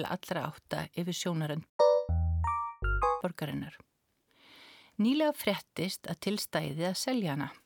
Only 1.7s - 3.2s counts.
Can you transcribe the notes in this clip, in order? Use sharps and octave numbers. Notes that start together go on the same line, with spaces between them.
B4 D5 A#5
E2
A#5 D6
G1 F6
B4 G#5 C6 C#6 D#6